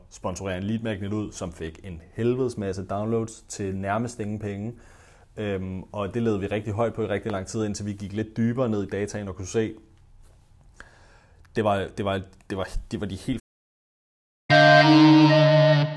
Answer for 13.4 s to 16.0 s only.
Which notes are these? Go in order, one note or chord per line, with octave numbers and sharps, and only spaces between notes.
D3 D#5 F5 G6
D#4
D#5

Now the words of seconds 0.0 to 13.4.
sponsorere en lead magnet ud, som fik en helvedes masse downloads til nærmest ingen penge. Øhm, og det led vi rigtig højt på i rigtig lang tid, indtil vi gik lidt dybere ned i dataen og kunne se, det var, det var, det var, det var de helt